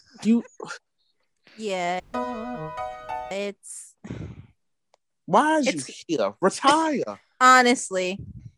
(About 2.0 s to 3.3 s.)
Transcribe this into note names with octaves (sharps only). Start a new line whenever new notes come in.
B3 B4 D#5
B3
A3
B3
D#3
D#5 F#5
F#5 A5